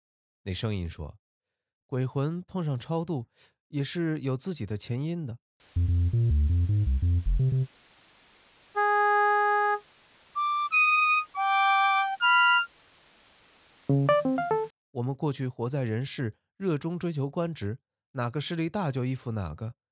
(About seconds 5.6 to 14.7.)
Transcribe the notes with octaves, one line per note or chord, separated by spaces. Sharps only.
F2
F2
A#2
D2
F2
G#2
C2
F2
F1
C3
C3
G#4
D6
D#6 D#7
G5 D6
B5 F6
C#3
D5
C4
F5
A4